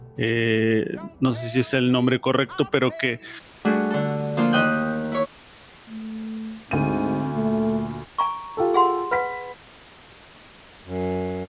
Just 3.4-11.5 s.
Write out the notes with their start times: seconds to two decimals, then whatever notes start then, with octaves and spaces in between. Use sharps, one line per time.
3.65 G3 A3 D4 F#4 G#4
3.90 D3 A4
4.37 F3 A#3 D4 F4
4.53 D#2 D#5 G5 D#6 F#6 G6
5.12 E4 C#5
5.88 A3
6.71 D2 G#2 C4 D#7
7.34 A#2 A3
8.18 G#5 A#5 C#6
8.57 F4 G4 A4
8.74 G#4 F#5 C6
9.11 B4 F#5 B5 B6
10.85 F#2